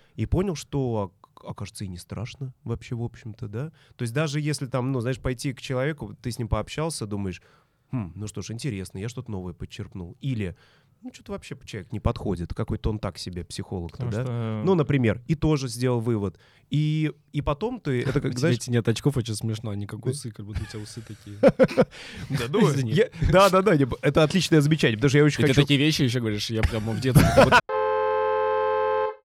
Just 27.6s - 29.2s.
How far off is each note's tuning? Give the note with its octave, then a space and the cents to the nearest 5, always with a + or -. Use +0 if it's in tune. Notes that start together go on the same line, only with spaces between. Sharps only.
A4 -35 C5 +0